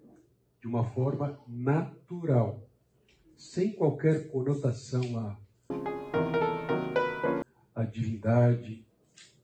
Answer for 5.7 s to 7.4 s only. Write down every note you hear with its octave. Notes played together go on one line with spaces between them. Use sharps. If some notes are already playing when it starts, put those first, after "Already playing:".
Already playing: C#3 F3 G#3 C4
G#4
E2 C3 D#3 A#4
A#4
A4
C3 D#3 F#3 A#3 A#4
B4
D3 F3 A#3 C#4 B4